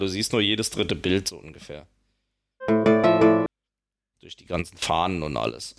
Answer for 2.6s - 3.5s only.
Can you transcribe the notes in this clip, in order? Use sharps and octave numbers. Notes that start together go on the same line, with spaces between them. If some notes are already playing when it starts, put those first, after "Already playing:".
Already playing: C5
A2
A2 D5
F3 E5
A2 D5